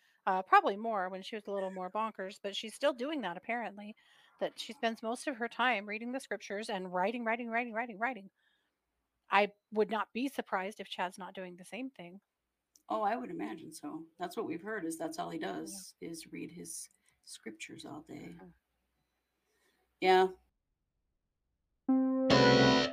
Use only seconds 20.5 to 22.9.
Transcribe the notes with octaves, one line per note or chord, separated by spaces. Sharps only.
C4
C2 C#3 A3 F#4 B4 C#5 D5 E5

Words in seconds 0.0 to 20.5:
Uh, probably more when she was a little more bonkers, but she's still doing that apparently. That she spends most of her time reading the scriptures and writing, writing, writing, writing, writing. I would not be surprised if Chad's not doing the same thing. Oh, I would imagine so. That's what we've heard is that's all he does is read his scriptures all day. Mhm. Yeah.